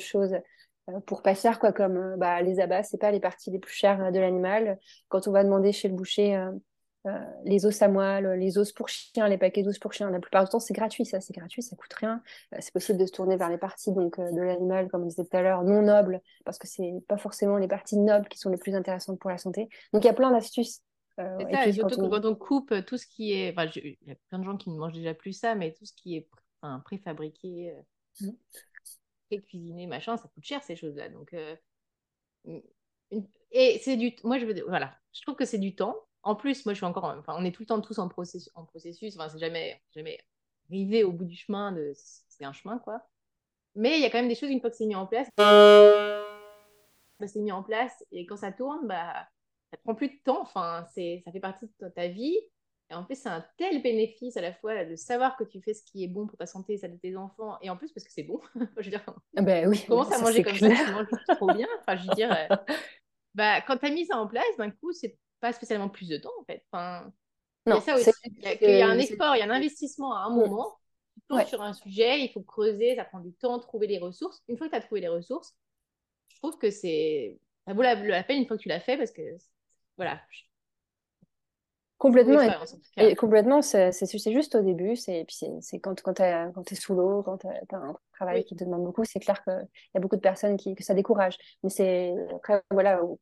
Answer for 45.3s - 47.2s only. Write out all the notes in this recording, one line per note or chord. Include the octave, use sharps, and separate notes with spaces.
G#3